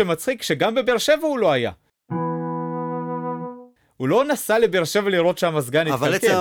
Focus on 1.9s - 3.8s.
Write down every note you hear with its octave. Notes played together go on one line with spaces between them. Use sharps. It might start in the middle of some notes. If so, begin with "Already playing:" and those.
E3 B3